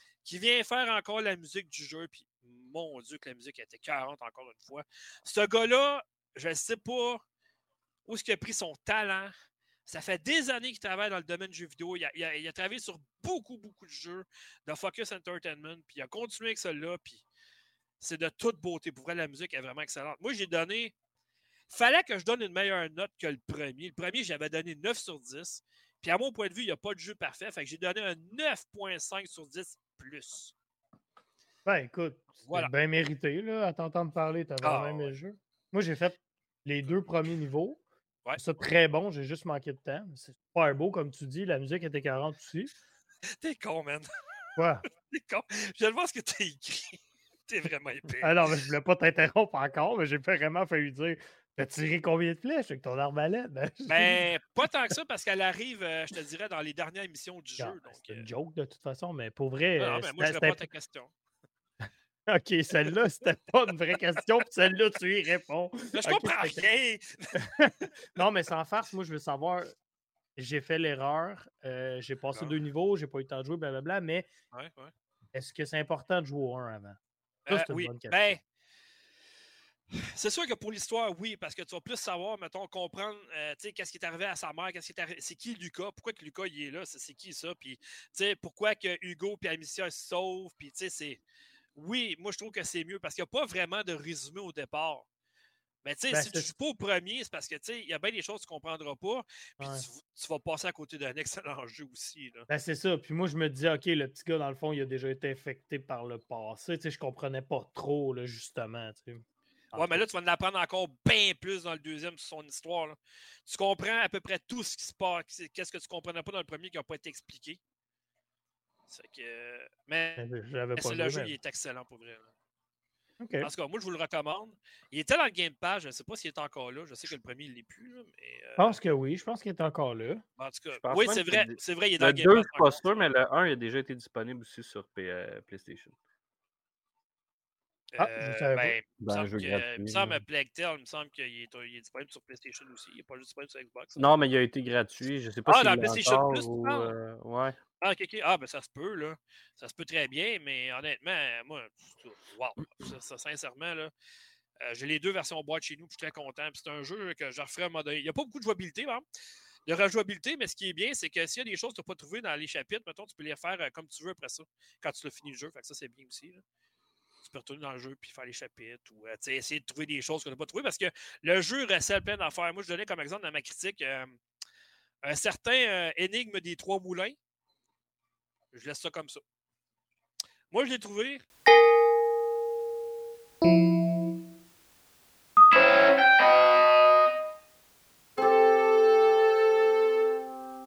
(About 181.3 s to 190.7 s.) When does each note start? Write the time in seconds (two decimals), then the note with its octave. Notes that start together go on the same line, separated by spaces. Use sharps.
181.46 A#4 G#5 A#6
183.42 F3 E4
185.37 D#6
185.53 C#4 E4 C5 E7
185.99 G5
186.20 D#5 G5 B5
188.18 C4 G4 A4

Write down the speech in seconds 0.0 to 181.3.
qui vient faire encore la musique du jeu. Puis, mon Dieu, que la musique était 40 encore une fois. Ce gars-là, je ne sais pas où est-ce qu'il a pris son talent. Ça fait des années qu'il travaille dans le domaine du jeu vidéo. A, a- il a travaillé sur beaucoup, beaucoup de jeux de Focus Entertainment. Puis il a continué avec cela. Puis c'est de toute beauté. Pour vrai, la musique est vraiment excellente. Moi, j'ai donné. Fallait que je donne une meilleure note que le premier. Le premier, j'avais donné 9 sur 10. Puis à mon point de vue, il n'y a pas de jeu parfait. Fait que j'ai donné un 9.5 sur 10 plus. Ben, écoute, c'est Voilà. bien mérité, là, à t'entendre parler. T'as Ah, vraiment aimé ouais. le jeu. Moi, j'ai fait les deux premiers niveaux. Ouais. C'est très bon, j'ai juste manqué de temps. C'est super beau, comme tu dis. La musique était 40 aussi. T'es con, man. Quoi? T'es con. Je viens de voir ce que t'as écrit. T'es vraiment épais. Ah non, mais je voulais pas t'interrompre encore, mais j'ai vraiment failli dire T'as tiré combien de flèches avec ton arbalète? Ben, Ben, pas tant que ça, parce qu'elle arrive, euh, je te dirais, dans les dernières émissions du Ah, jeu. ben, c'est euh, une joke de toute façon, mais pour vrai. non, non, euh, mais moi, je réponds à ta question. Ok, celle-là, c'était pas une vraie question, puis celle-là, tu y réponds. Je comprends rien. Non, mais sans farce, moi, je veux savoir. J'ai fait l'erreur, euh, j'ai passé D'accord. deux niveaux, j'ai pas eu le temps de jouer, blablabla, mais Ouais, ouais. est-ce que c'est important de jouer au 1 avant? Ça, Euh, une oui, bonne question. ben, c'est sûr que pour l'histoire, oui, parce que tu vas plus savoir, mettons, comprendre, euh, tu sais, qu'est-ce qui est arrivé à sa mère, qu'est-ce qui est c'est qui Lucas, pourquoi que Lucas il est là, c'est c'est qui ça, puis, tu sais, pourquoi que Hugo puis Amicia se sauvent, puis, tu sais, c'est, oui, moi je trouve que c'est mieux parce qu'il n'y a pas vraiment de résumé au départ. Mais tu sais, Ben, si tu c'est- joues pas au premier, c'est parce que tu sais, il y a bien des choses que tu ne comprendras pas, puis Ouais. tu, tu vas passer à côté d'un excellent jeu aussi. Ben, c'est ça. Puis moi, je me disais, OK, le petit gars, dans le fond, il a déjà été infecté par le passé. Tu sais, je comprenais pas trop, là, justement. tu sais. Ouais, mais là, tu vas en apprendre encore bien plus dans le deuxième sur son histoire. là. Tu comprends à peu près tout ce qui se passe. Qu'est-ce que tu comprenais pas dans le premier qui n'a pas été expliqué. C'est que. Mais, J'avais mais pas c'est le jeu, il est excellent pour vrai. là. OK. En tout cas, moi, je vous le recommande. Il était dans le Game Pass. Je ne sais pas s'il est encore là. Je sais que le premier, il ne l'est plus. là, mais, euh, Je pense que oui. Je pense qu'il est encore là. en tout cas, oui, c'est que vrai. C'est vrai, il est dans Le le 2, Game je Pass. suis pas sûr, mais le 1 il a déjà été disponible aussi sur P- euh, PlayStation. Ah, Euh, je savais pas. ben, il me Ben, semble que- gratuit, il me semble là. à Plague Tale, il me semble qu'il est, il est disponible sur PlayStation aussi. Il n'est pas juste disponible sur Xbox. Non, mais il a été gratuit. Je sais pas Ah, si dans PlayStation Plus, tu ou, parles? euh, ouais. Ah, ok, ok. Ah, ben ça se peut, là. Ça se peut très bien, mais honnêtement, moi, wow. Ça, ça, sincèrement, là. euh, j'ai les deux versions boîte chez nous, puis je suis très content. C'est un jeu que je referai à un moment donné. Il n'y a pas beaucoup de jouabilité, par exemple. De rejouabilité, mais ce qui est bien, c'est que s'il y a des choses que tu n'as pas trouvées dans les chapitres, mettons, tu peux les refaire euh, comme tu veux après ça, quand tu l'as fini le jeu. Fait que ça, c'est bien aussi. là. Tu peux retourner dans le jeu puis faire les chapitres ou euh, essayer de trouver des choses qu'on n'a pas trouvées parce que le jeu recèle plein d'affaires. Moi, je donnais comme exemple dans ma critique euh, un certain euh, énigme des trois moulins. Je laisse ça comme ça. Moi, je l'ai trouvé.